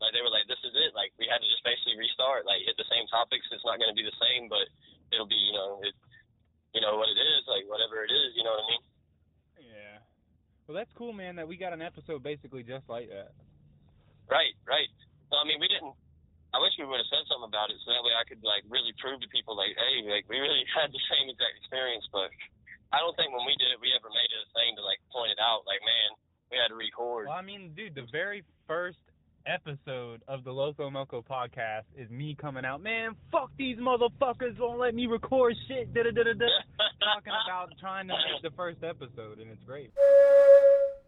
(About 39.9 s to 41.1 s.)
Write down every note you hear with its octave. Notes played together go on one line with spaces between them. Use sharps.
C#5